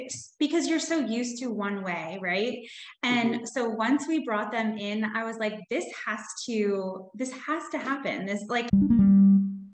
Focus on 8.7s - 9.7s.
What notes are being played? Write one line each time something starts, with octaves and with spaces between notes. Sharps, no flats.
G3
D4
A#3
G3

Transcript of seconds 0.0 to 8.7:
because you're so used to one way, right? And mm-hmm. so once we brought them in, I was like, this has to, this has to happen. This like,